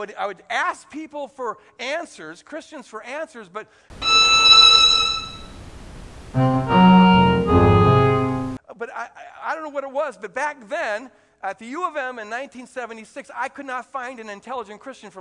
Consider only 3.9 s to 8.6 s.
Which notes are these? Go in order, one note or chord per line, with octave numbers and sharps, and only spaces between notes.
E6
C3 C4
F#3 A#4
F1
G#1 F2 G#4
C3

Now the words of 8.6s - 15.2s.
but I, I don't know what it was. But back then, at the U of M in 1976, I could not find an intelligent Christian for